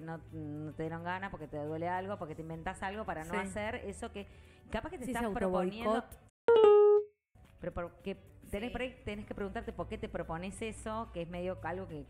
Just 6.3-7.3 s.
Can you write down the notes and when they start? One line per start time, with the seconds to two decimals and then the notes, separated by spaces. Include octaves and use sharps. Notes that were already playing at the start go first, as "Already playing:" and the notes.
6.48 A#4
6.56 A4
6.64 G#4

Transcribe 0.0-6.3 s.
no, no te dieron ganas, porque te duele algo, porque te inventás algo para no Sí. hacer eso que capaz que te Sí, estás proponiendo,